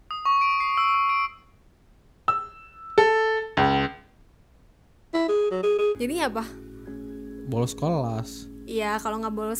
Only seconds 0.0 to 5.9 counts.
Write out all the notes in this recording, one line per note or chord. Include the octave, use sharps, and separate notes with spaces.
D#6
C#6
D7
C7
E6
E6
D7
E6
A4
C#2
E4
G#4
F#3
G#4
G#4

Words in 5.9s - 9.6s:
jadinya apa? Bolos kelas. Iya kalau nggak bolos